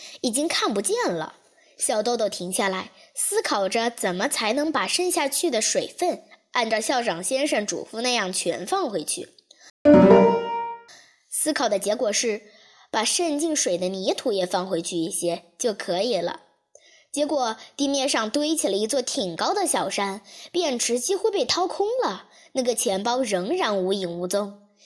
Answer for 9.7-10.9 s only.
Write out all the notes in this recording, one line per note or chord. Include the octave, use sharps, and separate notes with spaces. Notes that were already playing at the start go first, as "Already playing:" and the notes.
D4
F#3
G3
A#4